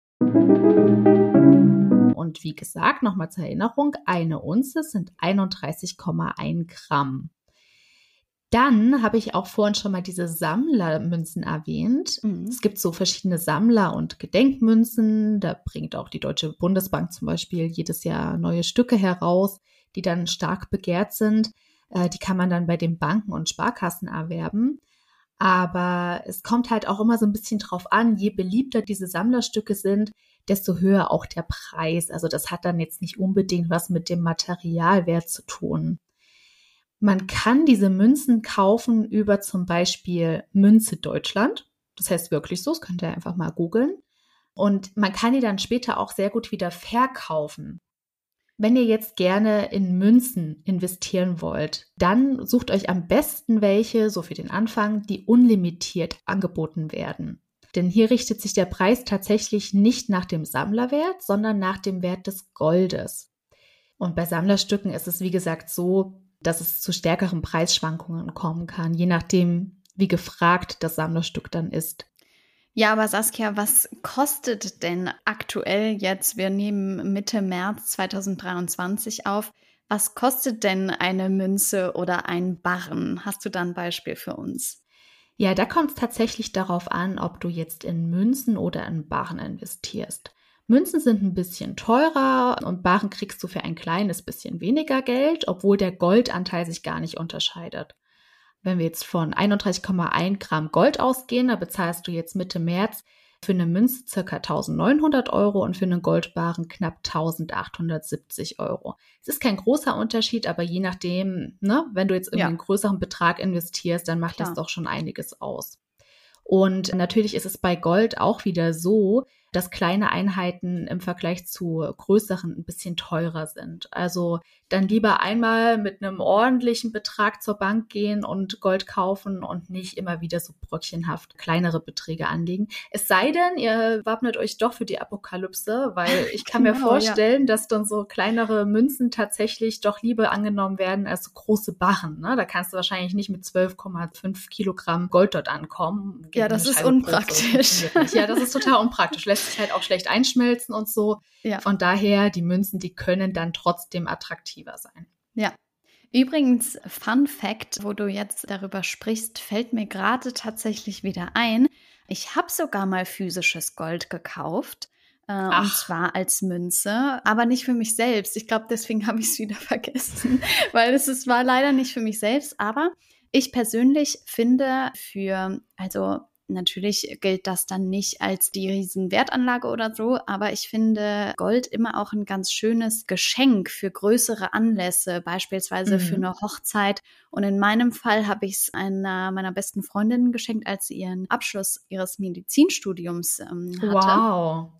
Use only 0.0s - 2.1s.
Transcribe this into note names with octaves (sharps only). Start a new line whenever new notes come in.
A#2 G3 B3 D#4
C#4 E4
D#4 G4
E4 G#4
A#2 G#3 D#4 G4
D#4 G4
C#3 G3 C#4 E4
A#2 G3 B3 D#4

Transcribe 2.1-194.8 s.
Und wie gesagt, nochmal zur Erinnerung, eine Unze sind 31,1 Gramm. Dann habe ich auch vorhin schon mal diese Sammlermünzen erwähnt. Mhm. Es gibt so verschiedene Sammler- und Gedenkmünzen. Da bringt auch die Deutsche Bundesbank zum Beispiel jedes Jahr neue Stücke heraus, die dann stark begehrt sind. Äh, die kann man dann bei den Banken und Sparkassen erwerben. Aber es kommt halt auch immer so ein bisschen drauf an, je beliebter diese Sammlerstücke sind, desto höher auch der Preis. Also das hat dann jetzt nicht unbedingt was mit dem Materialwert zu tun. Man kann diese Münzen kaufen über zum Beispiel Münze Deutschland. Das heißt wirklich so, das könnt ihr einfach mal googeln. Und man kann die dann später auch sehr gut wieder verkaufen. Wenn ihr jetzt gerne in Münzen investieren wollt, dann sucht euch am besten welche, so für den Anfang, die unlimitiert angeboten werden. Denn hier richtet sich der Preis tatsächlich nicht nach dem Sammlerwert, sondern nach dem Wert des Goldes. Und bei Sammlerstücken ist es, wie gesagt, so, dass es zu stärkeren Preisschwankungen kommen kann, je nachdem, wie gefragt das Sammlerstück dann ist. Ja, aber Saskia, was kostet denn aktuell jetzt, wir nehmen Mitte März 2023 auf, was kostet denn eine Münze oder ein Barren? Hast du da ein Beispiel für uns? Ja, da kommt es tatsächlich darauf an, ob du jetzt in Münzen oder in Barren investierst. Münzen sind ein bisschen teurer und Barren kriegst du für ein kleines bisschen weniger Geld, obwohl der Goldanteil sich gar nicht unterscheidet. Wenn wir jetzt von 31,1 Gramm Gold ausgehen, da bezahlst du jetzt Mitte März für eine Münze circa 1900 Euro und für einen Goldbaren knapp 1870 Euro. Es ist kein großer Unterschied, aber je nachdem, ne, wenn du jetzt irgendwie ja. einen größeren Betrag investierst, dann macht Klar. das doch schon einiges aus. Und natürlich ist es bei Gold auch wieder so, dass kleine Einheiten im Vergleich zu größeren ein bisschen teurer sind. Also dann lieber einmal mit einem ordentlichen Betrag zur Bank gehen und Gold kaufen und nicht immer wieder so bröckchenhaft kleinere Beträge anlegen. Es sei denn, ihr wappnet euch doch für die Apokalypse, weil ich kann genau, mir vorstellen, ja. dass dann so kleinere Münzen tatsächlich doch lieber angenommen werden als so große Barren. Ne? Da kannst du wahrscheinlich nicht mit 12,5 Kilogramm Gold dort ankommen. Ja, das ist unpraktisch. Ja, das ist total unpraktisch. Lässt sich halt auch schlecht einschmelzen und so. Ja. Von daher, die Münzen, die können dann trotzdem attraktiver sein. Ja. Übrigens, Fun Fact, wo du jetzt darüber sprichst, fällt mir gerade tatsächlich wieder ein. Ich habe sogar mal physisches Gold gekauft. Äh, und zwar als Münze, aber nicht für mich selbst. Ich glaube, deswegen habe ich es wieder vergessen, weil es, es war leider nicht für mich selbst. Aber ich persönlich finde für, also Natürlich gilt das dann nicht als die Riesenwertanlage oder so, aber ich finde Gold immer auch ein ganz schönes Geschenk für größere Anlässe, beispielsweise mhm. für eine Hochzeit. Und in meinem Fall habe ich es einer meiner besten Freundinnen geschenkt, als sie ihren Abschluss ihres Medizinstudiums ähm, hatte. Wow.